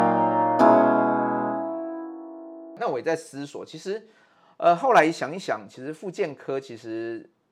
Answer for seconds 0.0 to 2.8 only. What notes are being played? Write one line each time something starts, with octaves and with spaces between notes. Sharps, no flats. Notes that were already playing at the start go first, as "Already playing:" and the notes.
Already playing: A#2 F#3 A#3 D#4 F5 G5
B2 G#3 C#4 E4